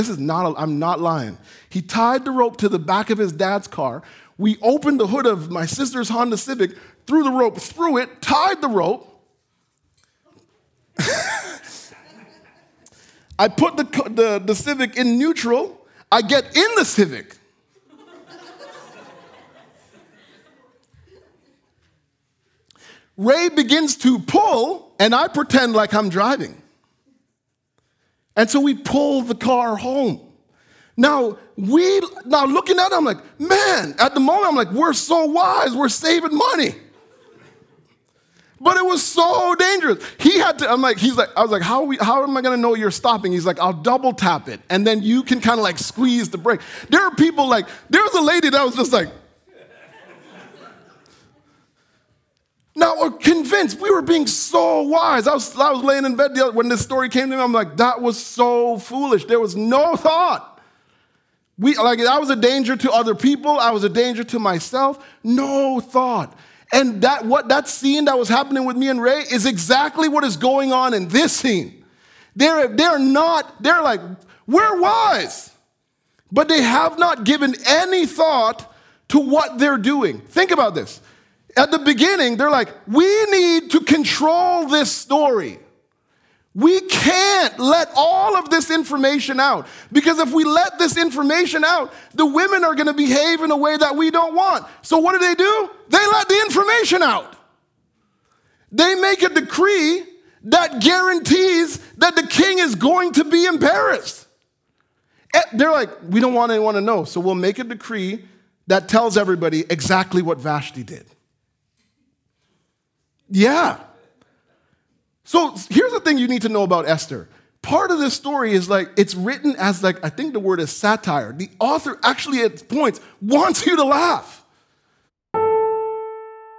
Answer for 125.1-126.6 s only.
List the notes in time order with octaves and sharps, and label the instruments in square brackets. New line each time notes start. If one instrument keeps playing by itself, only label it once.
[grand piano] A4